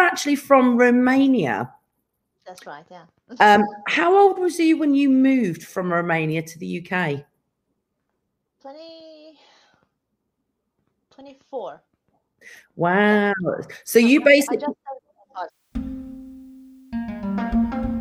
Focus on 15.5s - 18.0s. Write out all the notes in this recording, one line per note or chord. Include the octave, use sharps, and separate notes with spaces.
C4
A#3
G#3
G3
A#3
A#3
C4
C4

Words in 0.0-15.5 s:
actually from Romania. That's right, yeah. Um, how old was you when you moved from Romania to the UK? 20, 24. Wow. So you I basically just 25,